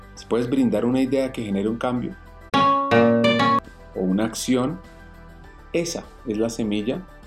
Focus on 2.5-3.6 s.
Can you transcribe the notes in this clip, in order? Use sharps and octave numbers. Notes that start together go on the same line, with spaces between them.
C#4
A#2
D5
C#4